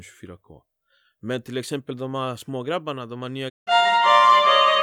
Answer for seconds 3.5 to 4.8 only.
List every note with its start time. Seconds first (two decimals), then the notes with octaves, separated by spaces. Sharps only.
3.68 F5 A#5
4.03 D5 C6
4.45 C#5 D#5